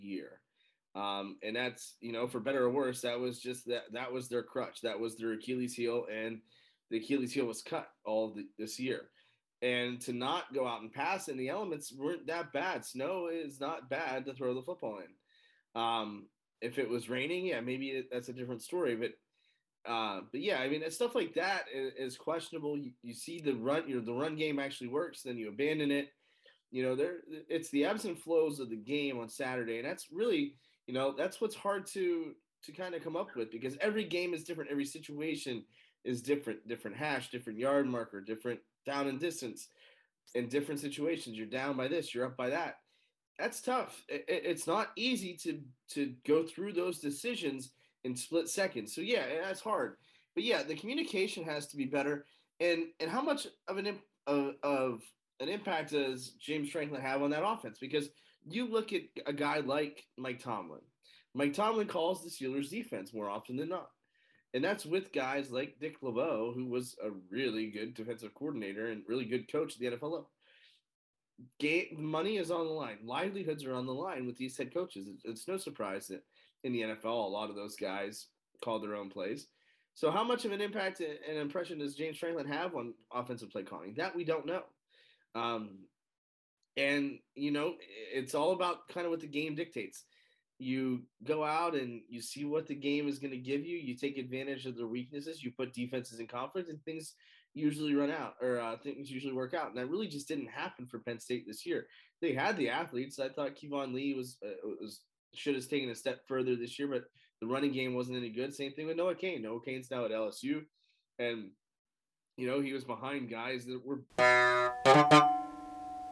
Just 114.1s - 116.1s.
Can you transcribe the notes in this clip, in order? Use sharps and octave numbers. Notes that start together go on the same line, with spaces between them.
B2
C3
D3
D3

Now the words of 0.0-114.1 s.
year. Um, and that's, you know, for better or worse, that was just that that was their crutch. That was their Achilles heel. And the Achilles heel was cut all the, this year. And to not go out and pass in the elements weren't that bad. Snow is not bad to throw the football in. Um, if it was raining, yeah, maybe that's a different story. But uh, but yeah, I mean, stuff like that is, questionable. You, you, see the run, you know, the run game actually works, then you abandon it. You know, there it's the ebbs and flows of the game on Saturday, and that's really, you know, that's what's hard to to kind of come up with because every game is different, every situation is different, different hash, different yard marker, different down and distance, in different situations. You're down by this, you're up by that. That's tough. It, it's not easy to to go through those decisions in split seconds. So yeah, that's hard. But yeah, the communication has to be better. And and how much of an of, of an impact does James Franklin have on that offense? Because you look at a guy like Mike Tomlin. Mike Tomlin calls the Steelers defense more often than not. And that's with guys like Dick LeBeau, who was a really good defensive coordinator and really good coach at the NFL. Game, money is on the line. Livelihoods are on the line with these head coaches. It's no surprise that in the NFL, a lot of those guys call their own plays. So, how much of an impact and impression does James Franklin have on offensive play calling? That we don't know. Um, and, you know, it's all about kind of what the game dictates. You go out and you see what the game is going to give you. You take advantage of their weaknesses. You put defenses in conflict, and things usually run out or uh, things usually work out. And that really just didn't happen for Penn State this year. They had the athletes. I thought Keyvone Lee was uh, was should have taken a step further this year, but the running game wasn't any good. Same thing with Noah Cain. Noah Cain's now at LSU, and you know he was behind guys that were